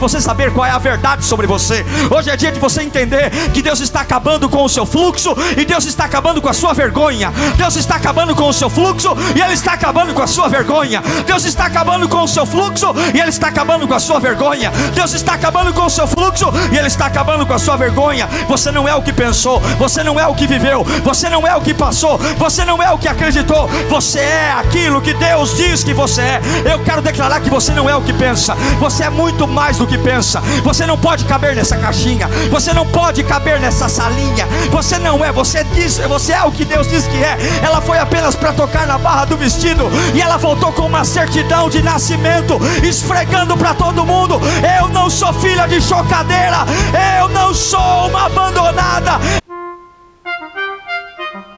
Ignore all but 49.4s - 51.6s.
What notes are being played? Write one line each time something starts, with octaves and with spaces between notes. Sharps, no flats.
F4
F4 F5
D#4
G4 G5
F5
F4 D#5
G3